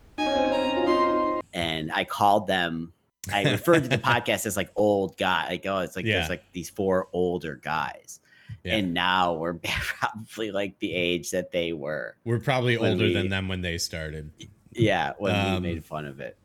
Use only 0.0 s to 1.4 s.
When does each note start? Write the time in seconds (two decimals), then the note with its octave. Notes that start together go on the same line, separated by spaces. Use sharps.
0.18 D#4 G#5
0.26 C#4
0.35 C4
0.45 C#4
0.52 A#5
0.76 F4
0.86 C4 D#4 C6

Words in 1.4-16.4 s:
And I called them. I referred to the podcast as like old guy. Like oh, it's like Yeah. there's like these four older guys, Yeah. and now we're probably like the age that they were. We're probably older we- than them when they started. Yeah, when Um, we made fun of it.